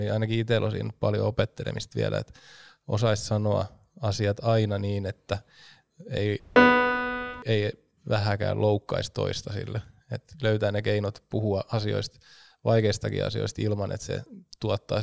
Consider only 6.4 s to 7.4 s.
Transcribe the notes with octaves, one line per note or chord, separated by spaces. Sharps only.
B3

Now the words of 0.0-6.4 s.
niin ainakin itsellä on siinä paljon opettelemista vielä, että osaisi sanoa asiat aina niin, että ei,